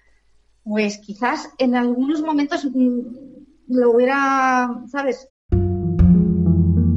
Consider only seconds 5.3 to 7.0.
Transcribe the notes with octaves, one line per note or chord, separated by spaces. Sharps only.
F#2 F4
E3
F2
G#3
E3
A#3